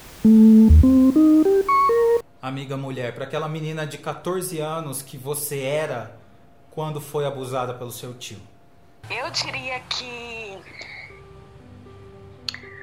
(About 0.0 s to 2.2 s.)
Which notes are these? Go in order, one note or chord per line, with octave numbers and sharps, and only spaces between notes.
A3
D#2
C4
D#4
G4
C#6
A#4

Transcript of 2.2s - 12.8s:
amiga mulher, para aquela menina de 14 anos que você era quando foi abusada pelo seu tio? Eu diria que.